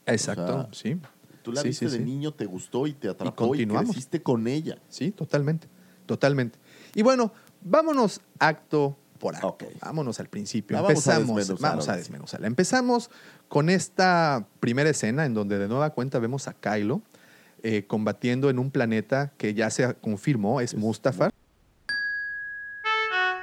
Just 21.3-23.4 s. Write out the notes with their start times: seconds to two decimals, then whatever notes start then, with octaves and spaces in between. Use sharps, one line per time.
21.89 G#6
22.85 A4
23.11 F#4